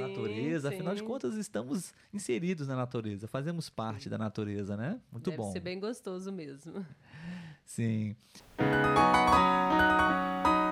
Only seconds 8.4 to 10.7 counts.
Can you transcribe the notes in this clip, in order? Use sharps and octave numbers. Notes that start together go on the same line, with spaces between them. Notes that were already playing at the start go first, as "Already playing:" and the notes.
C#3 G#3 B3 D#4
F#6
D#6
F#3 B3 D#4 G#5 C#6
F#5 B5
C#6
F#3 C#4 B5 D#6
F#3 D#4
F#6
D#6
C#6 F#6
F#3 C#4
F#3 D#4 B5 D#6